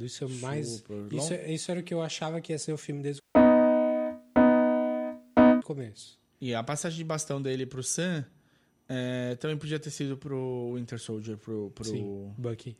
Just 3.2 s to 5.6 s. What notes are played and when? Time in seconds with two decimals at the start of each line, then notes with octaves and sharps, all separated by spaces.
3.35 B3 D#4
4.36 B3 D#4
5.37 B3 D#4